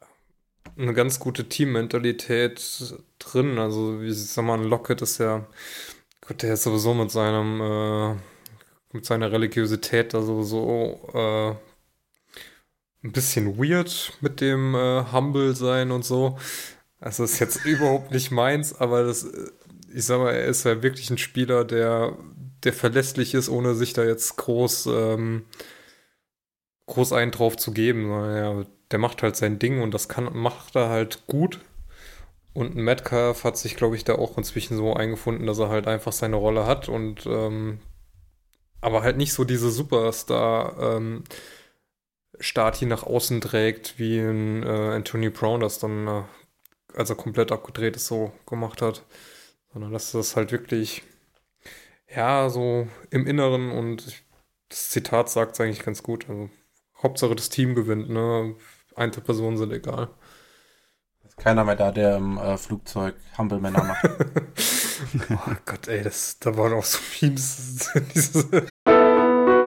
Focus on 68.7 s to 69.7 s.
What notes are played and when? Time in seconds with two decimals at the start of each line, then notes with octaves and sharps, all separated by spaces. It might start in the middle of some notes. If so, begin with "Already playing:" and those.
68.86 B3 E4 A4
69.17 B3
69.47 F#4 B4